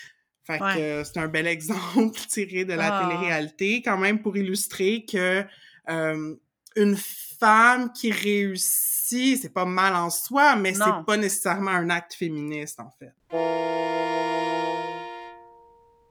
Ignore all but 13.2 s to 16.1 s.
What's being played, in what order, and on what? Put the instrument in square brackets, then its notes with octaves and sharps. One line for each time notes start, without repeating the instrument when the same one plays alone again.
[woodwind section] E3 [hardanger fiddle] F4 A#4